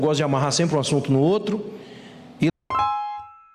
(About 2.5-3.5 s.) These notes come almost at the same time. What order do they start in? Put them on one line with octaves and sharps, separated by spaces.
C6 E6 G#5